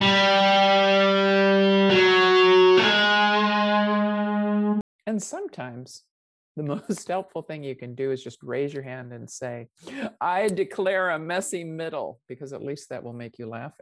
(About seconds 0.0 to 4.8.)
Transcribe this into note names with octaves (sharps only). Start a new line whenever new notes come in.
G3
F#3
A3
G#3